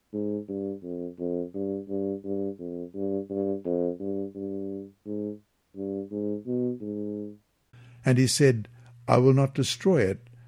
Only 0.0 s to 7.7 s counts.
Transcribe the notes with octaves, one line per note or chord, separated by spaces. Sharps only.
G#2
G2
F2
F2
G2
G2
G2
F2
G2
G2
F2
G2
G2
G#2
G2
G#2
B2
G#2